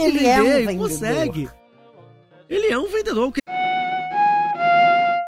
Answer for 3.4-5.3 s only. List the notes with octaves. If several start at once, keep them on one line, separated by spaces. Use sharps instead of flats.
F#5
G#5
F5